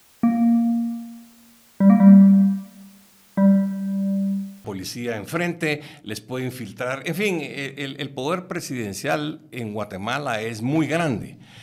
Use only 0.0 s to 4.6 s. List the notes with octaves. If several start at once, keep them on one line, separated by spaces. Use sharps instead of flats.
A#3
G3
A#3
G3
G3